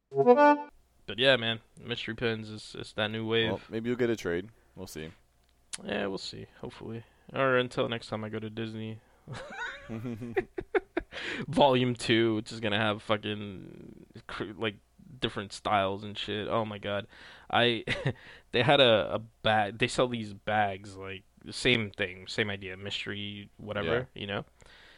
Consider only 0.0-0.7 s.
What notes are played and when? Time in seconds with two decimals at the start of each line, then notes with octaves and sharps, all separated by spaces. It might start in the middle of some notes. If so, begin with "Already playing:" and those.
0.14 C#3
0.24 B3
0.34 D4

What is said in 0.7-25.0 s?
but yeah, man, mystery pins is is that new wave. Well, maybe you'll get a trade. We'll see. Yeah, we'll see. Hopefully, or until next time I go to Disney. Volume two, which is gonna have fucking cr- like different styles and shit. Oh my god, I they had a, a bag. They sell these bags like the same thing, same idea, mystery, whatever, you know.